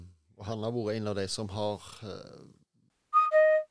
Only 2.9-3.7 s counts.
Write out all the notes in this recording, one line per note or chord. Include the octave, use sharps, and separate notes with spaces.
D#6
D#5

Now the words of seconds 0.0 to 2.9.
og han har vært en av de som har uh,